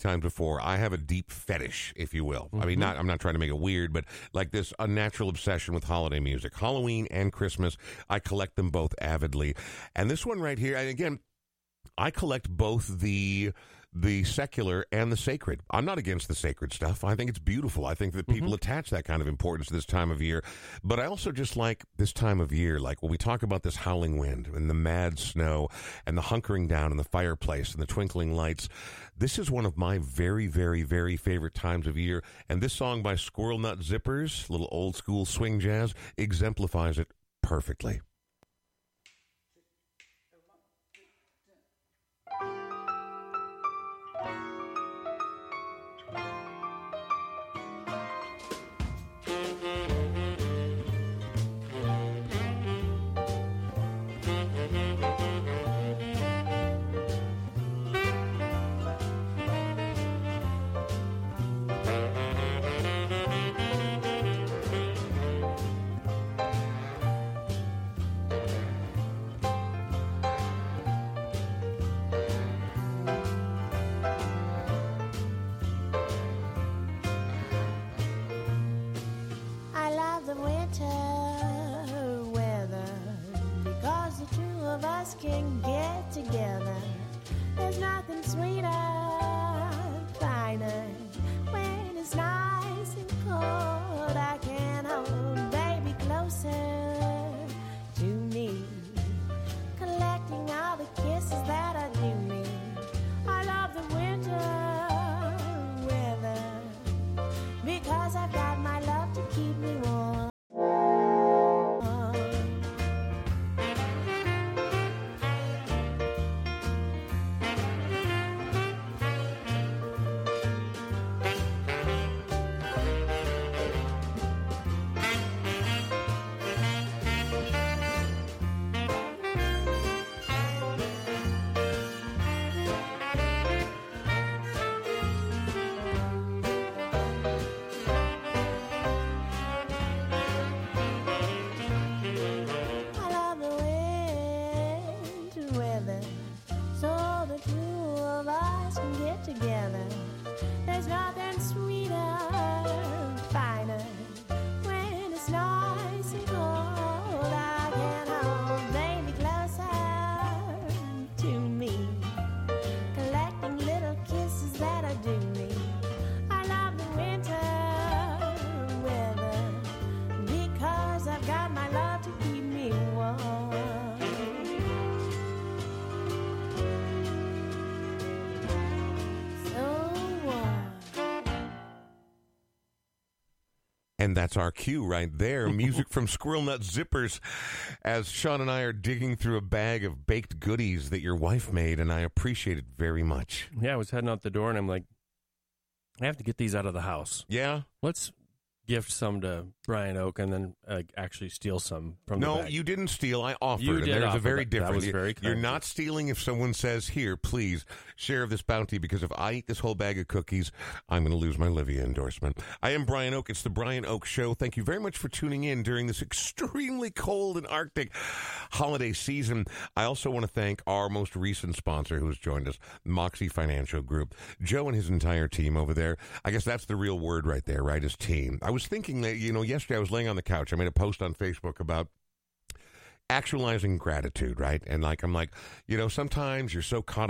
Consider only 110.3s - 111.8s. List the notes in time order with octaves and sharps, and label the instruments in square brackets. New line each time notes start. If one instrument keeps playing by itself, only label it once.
[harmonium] F3 G#3 A#3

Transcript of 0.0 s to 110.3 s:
times before, I have a deep fetish, if you will. I mean, mm-hmm. not I'm not trying to make it weird, but like this unnatural obsession with holiday music, Halloween and Christmas. I collect them both avidly, and this one right here, and again, I collect both the the secular and the sacred. I'm not against the sacred stuff. I think it's beautiful. I think that mm-hmm. people attach that kind of importance to this time of year. But I also just like this time of year, like when we talk about this howling wind and the mad snow and the hunkering down in the fireplace and the twinkling lights. This is one of my very, very, very favorite times of year. And this song by Squirrel Nut Zippers, little old school swing jazz, exemplifies it perfectly.